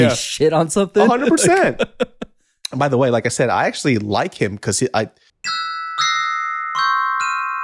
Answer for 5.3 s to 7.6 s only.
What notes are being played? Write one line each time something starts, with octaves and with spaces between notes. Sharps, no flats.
E6 F#6 G#6 B6 E7
D#6 E6 F#6 G#6 A#6 C7
C6 C#6 E6 G6
F6 D#7 E7